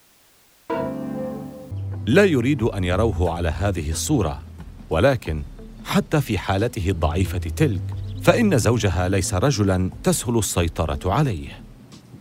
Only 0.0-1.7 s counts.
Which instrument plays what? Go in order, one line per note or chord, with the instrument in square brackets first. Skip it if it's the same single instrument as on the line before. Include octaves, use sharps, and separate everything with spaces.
[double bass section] D2 G2 C4 [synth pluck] E4 A#4 B4